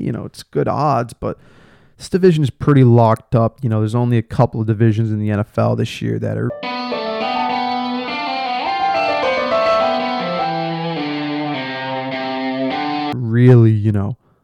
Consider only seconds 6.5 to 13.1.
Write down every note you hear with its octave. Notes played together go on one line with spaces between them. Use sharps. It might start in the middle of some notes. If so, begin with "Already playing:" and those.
Already playing: D5
B3
A3 D5
E5
B3 G5
A5
B3 G5
D4 F5
C4
B3
F4 G5
G5
F5
D4 E5
D5
B3 C5
D5
A3 E5
E5
B3 G5
B3
F3
E3 G5
D3
C3
C3
D3 G5